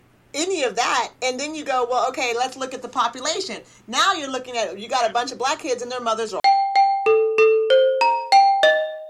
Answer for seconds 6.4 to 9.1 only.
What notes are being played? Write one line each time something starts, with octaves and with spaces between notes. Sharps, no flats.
G5
G5
A4
A4
C5
A#5
G5
D#5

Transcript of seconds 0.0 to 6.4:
any of that, and then you go, well, okay, let's look at the population. Now you're looking at you got a bunch of black kids and their mothers are